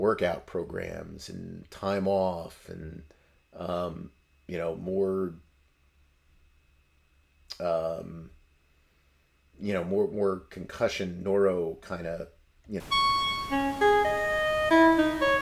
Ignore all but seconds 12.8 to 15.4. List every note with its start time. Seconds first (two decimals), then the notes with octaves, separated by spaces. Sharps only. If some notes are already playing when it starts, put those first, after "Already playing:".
12.92 C#6
13.51 C#4
13.81 G#4
14.05 D#5
14.70 E4
14.98 D#4
15.22 C#5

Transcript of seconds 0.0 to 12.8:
workout programs and time off and um, you know more um, you know more more concussion neuro kind of you